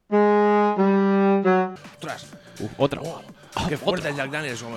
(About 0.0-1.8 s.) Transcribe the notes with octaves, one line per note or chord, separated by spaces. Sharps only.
G#3
G3
F#3